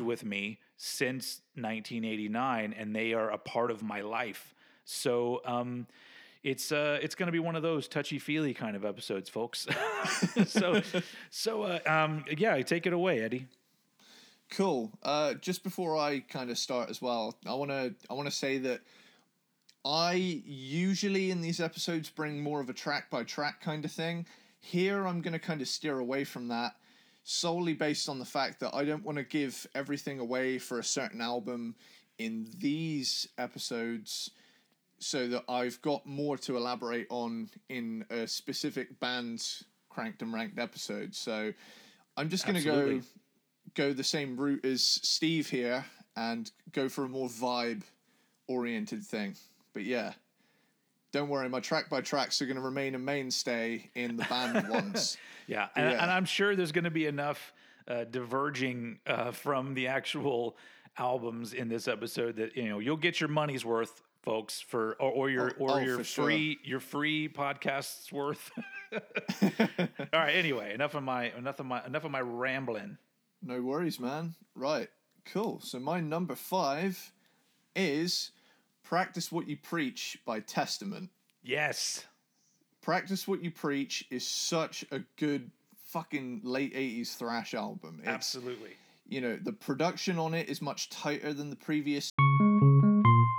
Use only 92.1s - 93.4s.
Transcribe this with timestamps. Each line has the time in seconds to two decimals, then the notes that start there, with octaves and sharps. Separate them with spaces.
92.18 C#3 C#6
92.40 G#3
92.62 C#3
92.83 G#3
93.05 A#2 C6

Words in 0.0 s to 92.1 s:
with me since 1989 and they are a part of my life. So, um, it's uh, it's going to be one of those touchy feely kind of episodes, folks. so, so uh, um, yeah, take it away, Eddie. Cool. Uh, just before I kind of start as well, I wanna I wanna say that I usually in these episodes bring more of a track by track kind of thing. Here I'm gonna kind of steer away from that solely based on the fact that I don't want to give everything away for a certain album in these episodes so that I've got more to elaborate on in a specific band's cranked and ranked episode. So I'm just gonna go Absolutely. Go the same route as Steve here and go for a more vibe oriented thing. But yeah. Don't worry, my track by tracks are going to remain a mainstay in the band ones. Yeah, and, Yeah. and I'm sure there's going to be enough uh, diverging uh, from the actual albums in this episode that you know you'll get your money's worth, folks, for or, or your Oh, or oh, your for sure. free your free podcasts worth. All right. Anyway, enough of my enough of my enough of my rambling. No worries, man. Right. Cool. So my number five is Practice What You Preach by Testament. Yes. Practice What You Preach is such a good fucking late 80s thrash album. It's, Absolutely. You know, the production on it is much tighter than the previous